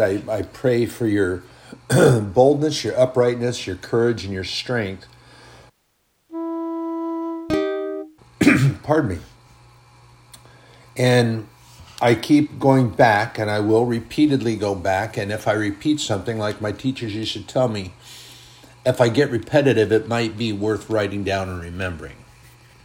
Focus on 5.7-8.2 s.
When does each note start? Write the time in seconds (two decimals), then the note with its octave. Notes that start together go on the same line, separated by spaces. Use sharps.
6.32 E4
7.50 D#4 G4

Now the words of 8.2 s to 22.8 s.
Pardon me. And I keep going back and I will repeatedly go back. And if I repeat something, like my teachers used to tell me, if I get repetitive, it might be worth writing down and remembering.